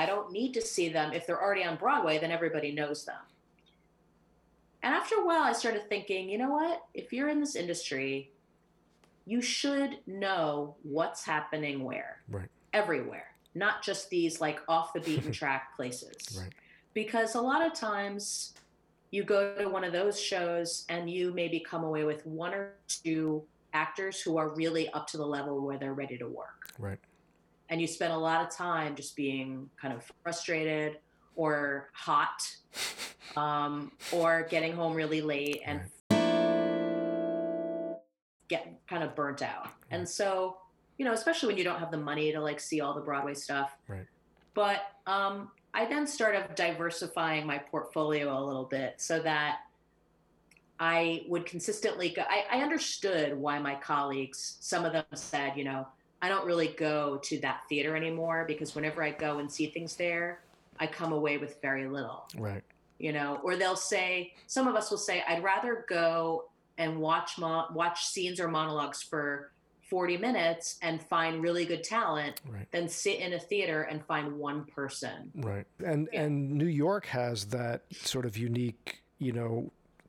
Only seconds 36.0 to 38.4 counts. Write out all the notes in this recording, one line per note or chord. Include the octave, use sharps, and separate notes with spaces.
F3 A3 A#3 D4 E4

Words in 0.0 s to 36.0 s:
I don't need to see them. If they're already on Broadway, then everybody knows them. And after a while, I started thinking, you know what? If you're in this industry, you should know what's happening where. Right. Everywhere, not just these like off the beaten track places. Right. Because a lot of times you go to one of those shows and you maybe come away with one or two actors who are really up to the level where they're ready to work. Right and you spend a lot of time just being kind of frustrated or hot um, or getting home really late and right.